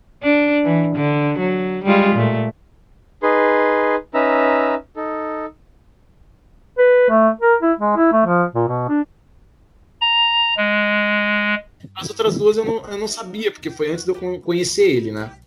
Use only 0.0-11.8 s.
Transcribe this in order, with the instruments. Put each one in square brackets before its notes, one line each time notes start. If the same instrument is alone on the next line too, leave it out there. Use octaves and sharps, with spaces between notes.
[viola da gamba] D4
E3
D3
F#3
G3 G#3 F4
A#2 A3
[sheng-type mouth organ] D#4 G#4 B4 C6
C#4 D#4 B4 E5 A#5 E6
D#4 A4
[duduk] B4
A3
A#4
E4
G#3
E4
A3
F3
A#2
B2
D4
[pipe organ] A#5
G#3